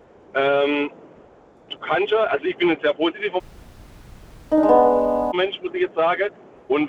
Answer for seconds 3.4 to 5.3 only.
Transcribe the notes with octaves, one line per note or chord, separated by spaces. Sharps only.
D#4
D4
G#3
B3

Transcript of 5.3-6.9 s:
Mensch, muss ich jetzt sagen. Und